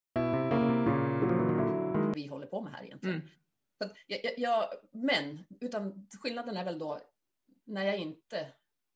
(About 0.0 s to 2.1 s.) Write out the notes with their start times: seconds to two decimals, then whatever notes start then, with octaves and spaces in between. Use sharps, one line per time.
0.16 B2 E4
0.33 C3
0.51 C#3 A#3
0.61 C#3
0.69 C3
0.86 A#2 C#3
1.22 F#3
1.29 F3
1.39 E3
1.49 D#3
1.58 D3 E4
1.94 D#3 G#3